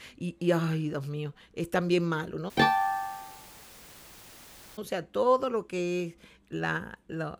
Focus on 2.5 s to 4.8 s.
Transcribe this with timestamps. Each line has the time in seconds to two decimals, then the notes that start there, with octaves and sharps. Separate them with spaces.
2.57 G5 A5 D6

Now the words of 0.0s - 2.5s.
Y, y, ay, Dios mío, es también malo, ¿no?